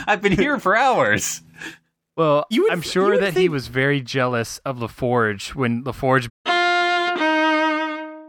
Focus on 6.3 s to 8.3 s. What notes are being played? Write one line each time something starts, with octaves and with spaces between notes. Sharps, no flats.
F4
D#4